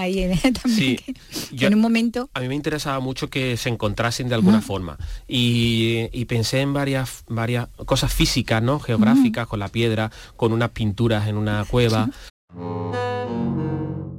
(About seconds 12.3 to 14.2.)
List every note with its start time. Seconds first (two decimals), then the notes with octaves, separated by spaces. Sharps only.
12.52 F2 G#2
12.92 B3
13.25 F#1 B1 F#2 A#2
13.55 D#3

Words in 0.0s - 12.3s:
Ahí en, también Sí. que, que Yo- en un momento a mí me interesaba mucho que se encontrasen de alguna forma y, y pensé en varias varias cosas físicas no geográficas con la piedra con unas en una cueva